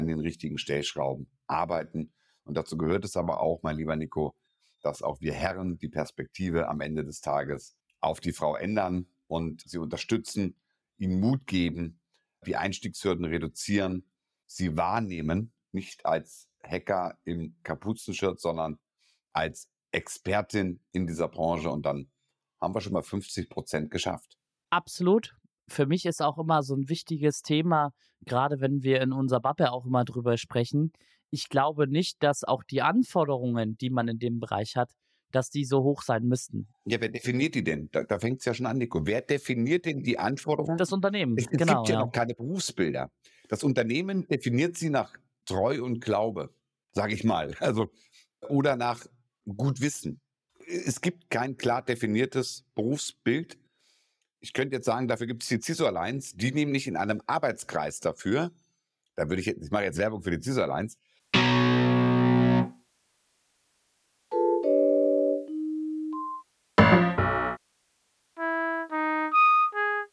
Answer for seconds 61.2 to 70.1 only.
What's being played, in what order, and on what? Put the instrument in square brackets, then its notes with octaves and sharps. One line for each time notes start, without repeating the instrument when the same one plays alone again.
[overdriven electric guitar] B2 F#3
[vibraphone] F4 G#4 A4 B4 A5
D4 G4 B4 C#5 D#5
D#4
C6
[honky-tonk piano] A1
F3
B1
[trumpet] E4
D#4
D#6
G#4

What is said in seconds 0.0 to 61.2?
an den richtigen Stellschrauben arbeiten. Und dazu gehört es aber auch, mein lieber Nico, dass auch wir Herren die Perspektive am Ende des Tages auf die Frau ändern und sie unterstützen, ihnen Mut geben, die Einstiegshürden reduzieren, sie wahrnehmen, nicht als Hacker im Kapuzenshirt, sondern als Expertin in dieser Branche und dann haben wir schon mal 50 Prozent geschafft. Absolut. Für mich ist auch immer so ein wichtiges Thema, gerade wenn wir in unserer Bubble auch immer drüber sprechen. Ich glaube nicht, dass auch die Anforderungen, die man in dem Bereich hat, dass die so hoch sein müssten. Ja, wer definiert die denn? Da, da fängt es ja schon an, Nico. Wer definiert denn die Anforderungen? Das Unternehmen. Es, es genau, gibt ja, ja noch keine Berufsbilder. Das Unternehmen definiert sie nach Treu und Glaube, sage ich mal. Also, oder nach Gutwissen. Es gibt kein klar definiertes Berufsbild. Ich könnte jetzt sagen, dafür gibt es die CISO Alliance, die nämlich in einem Arbeitskreis dafür, da würde ich, ich mache jetzt Werbung für die CISO Alliance,